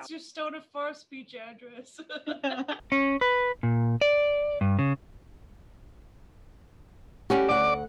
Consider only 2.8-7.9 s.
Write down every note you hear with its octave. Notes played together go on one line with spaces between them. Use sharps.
C#4
B4
A#2
D5
G2
C#3
G3 C#4 F#4 G4
D2 D5 F#5 D6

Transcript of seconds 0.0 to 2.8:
What's your Stone of Far speech address?